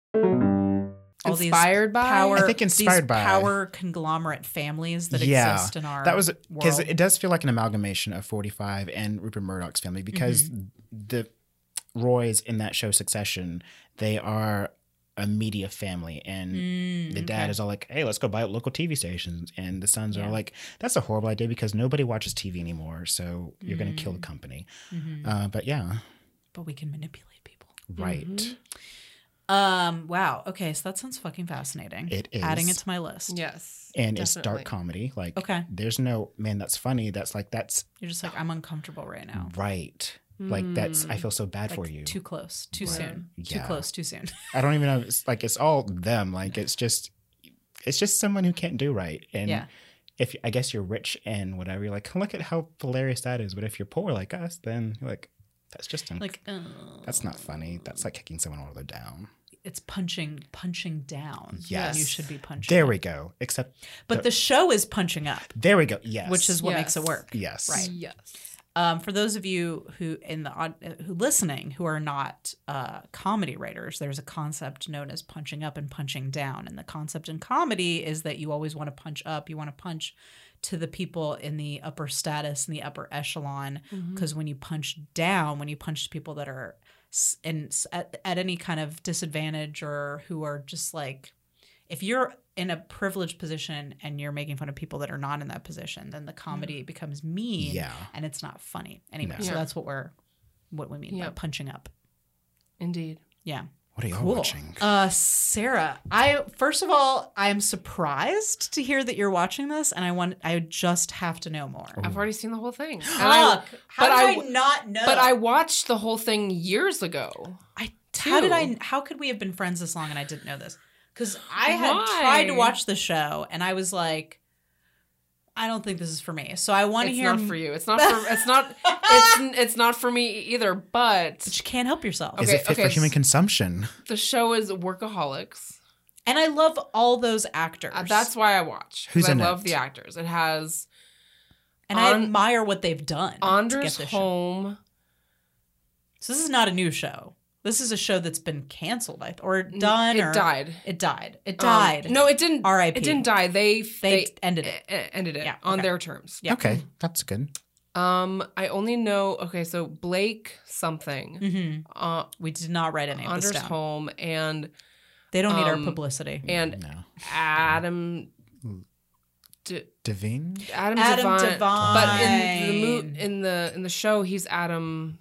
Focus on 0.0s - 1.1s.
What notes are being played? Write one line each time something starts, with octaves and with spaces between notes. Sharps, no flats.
A3
F#3
B2
G2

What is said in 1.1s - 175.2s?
all Inspired these by? power, I think inspired these by. power conglomerate families that yeah, exist in our that was because world. it does feel like an amalgamation of Forty Five and Rupert Murdoch's family because Mm-hmm. the Roys in that show Succession they are a media family and Mm, the dad is all like hey let's go buy local tv stations and the sons are like that's a horrible idea because nobody watches tv anymore so you're going to Mm. kill the company Mm-hmm. uh, but yeah but we can manipulate people. right Mm-hmm. Um. Wow. Okay. So that sounds fucking fascinating. It Adding it to my list. yes and it's dark comedy like Okay. there's no man that's funny that's like that's You're just like I'm uncomfortable right now. right like that's i feel so bad for you Too close. Too soon. Too close. Too soon. I don't even know. It's like it's all them. Like it's just, it's just someone who can't do right. And Yeah. if I guess you're rich and whatever, you're like, look at how hilarious that is. But if you're poor like us, then you're like, that's just un- like uh, that's not funny. That's like kicking someone while they're down. it's punching punching down. Yes. You should be punching. There we go. Except But the show is punching up, there we go. Yes. which is what Yes. makes it work. yes. Right. yes Um, for those of you who in the who listening who are not uh, comedy writers, there's a concept known as punching up and punching down. And the concept in comedy is that you always want to punch up. You want to punch to the people in the upper status and the upper echelon. Because when you punch down, when you punch to people that are in at, at any kind of disadvantage or who are just like if you're in a privileged position and you're making fun of people that are not in that position, then the comedy becomes mean Yeah. and it's not funny anyway. No. So Yeah. that's what we're what we mean by punching up. indeed Yeah. What are y'all Cool. watching? Uh Sarah, I first of all, I am surprised to hear that you're watching this and I want I just have to know more. i've already seen the whole thing And I- How but did I I, w- not know? but i watched the whole thing years ago I how did. I how could we have been friends this long and I didn't know this? Cuz I had Why? tried to watch the show and I was like I don't think this is for me. So I want to hear. it's hear not for you it's not for it's not it's it's not for me either but But you can't help yourself. Is okay, it fit okay, for human consumption? the show is workaholics And I love all those actors. Uh, that's why i watch 'cause Who's i love it? the actors it has and I admire what they've done to get anders this show. Holm So this is not a new show. This is a show that's been canceled, I th- or done. it or died. It died. It Um, died. no, it didn't. R.I.P.. It didn't die. They They ended it. e- ended it Yeah, on okay. their terms. Yeah. Okay, that's good. Um, I only know. Okay, so Blake something, Mm-hmm. uh, we did not write any of this Anders down. Holm, and They don't need our um, publicity. and No. Adam. D- DeVine? Adam, Adam Devine, but in the mo- in the in the show, he's Adam